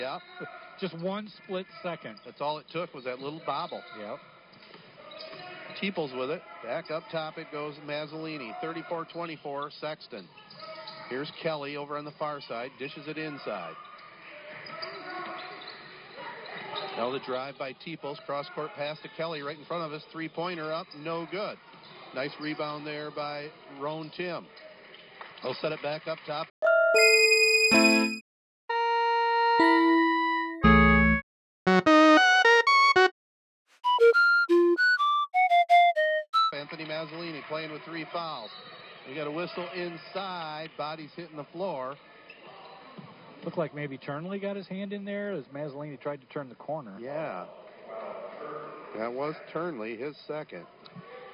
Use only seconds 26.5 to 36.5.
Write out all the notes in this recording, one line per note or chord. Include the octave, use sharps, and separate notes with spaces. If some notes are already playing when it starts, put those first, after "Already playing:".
D#5 E5 F6
A4 C7 D#7
A3 C4 E4
A#4
E4 B5 A#6
C2 E3 A3 G#4 C#5
F#3
D#4
F#5
A#4
C#6
F#4
B5
A#4
F6
F4
F#6
D6
F#5
F5
F5
D#5
E6